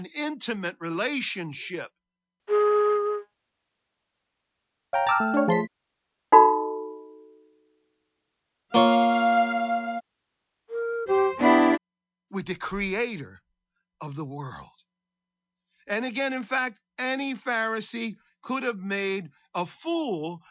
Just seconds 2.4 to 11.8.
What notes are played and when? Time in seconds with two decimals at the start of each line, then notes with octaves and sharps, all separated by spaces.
2.49 G#4
4.93 C#5 F5 G5 A#5
5.07 G5 A5 A#5 D6 E6 F6
5.20 A3
5.34 D4 C#5
5.48 F3 G#4 A5 C6 B6
6.32 D#4 F#4 A4 D#5 B5
8.74 A#3 F4 C#5 F5
10.70 A#4
11.08 G4 C5
11.39 B3 D4 E4 G4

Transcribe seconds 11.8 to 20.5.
with the creator of the world. And again, in fact, any Pharisee could have made a fool